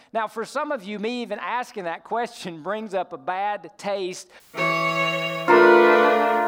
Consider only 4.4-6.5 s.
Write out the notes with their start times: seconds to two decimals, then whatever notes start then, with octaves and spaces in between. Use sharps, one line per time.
4.55 E3 C#5
5.48 A3 D4 F4 A#4 B4 C6